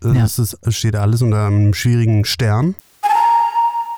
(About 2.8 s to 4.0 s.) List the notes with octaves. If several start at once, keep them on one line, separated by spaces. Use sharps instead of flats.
G#5
A5
A#5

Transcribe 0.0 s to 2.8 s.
Ja. Das ist, es steht alles unter einem schwierigen Stern.